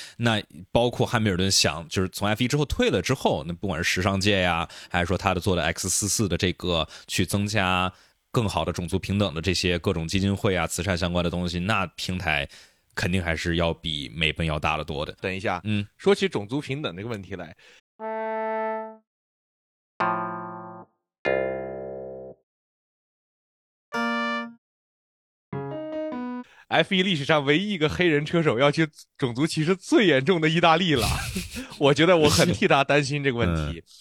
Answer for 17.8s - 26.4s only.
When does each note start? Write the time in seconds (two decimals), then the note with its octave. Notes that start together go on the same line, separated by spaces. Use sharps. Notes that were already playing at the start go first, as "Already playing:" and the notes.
18.01 A3
20.00 A2 F3
21.25 C2 F4
23.94 A#3 D5
25.53 C#3
25.71 D#4
25.92 D#4
26.12 B3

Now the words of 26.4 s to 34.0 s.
F1 历史上唯一一个黑人车手要去种族歧视最严重的意大利了，我觉得我很替他担心这个问题。